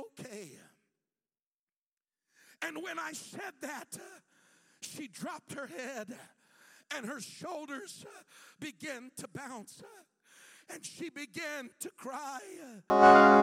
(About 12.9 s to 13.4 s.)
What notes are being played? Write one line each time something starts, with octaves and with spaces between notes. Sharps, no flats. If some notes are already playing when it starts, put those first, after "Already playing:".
Already playing: G#3 C#4 F#4
F#5
F5